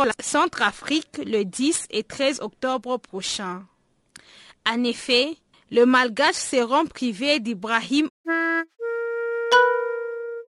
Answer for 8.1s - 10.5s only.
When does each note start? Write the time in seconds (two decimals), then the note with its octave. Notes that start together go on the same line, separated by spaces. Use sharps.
8.26 E4
8.80 A#4
9.52 B4 B5 F#6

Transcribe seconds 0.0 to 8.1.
la Centrafrique le 10 et 13 octobre prochain. En effet, le Malgache seront privés d'Ibrahim